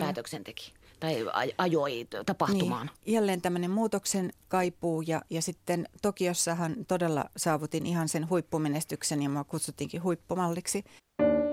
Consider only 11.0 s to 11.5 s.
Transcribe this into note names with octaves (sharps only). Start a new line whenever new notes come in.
D#2 D4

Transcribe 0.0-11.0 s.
päätöksen teki? Tai ajoi tapahtumaan? Niin, jälleen tämmöinen muutoksen kaipuu ja, ja sitten Tokiossahan todella saavutin ihan sen huippumenestyksen ja mua kutsuttiinkin huippumalliksi.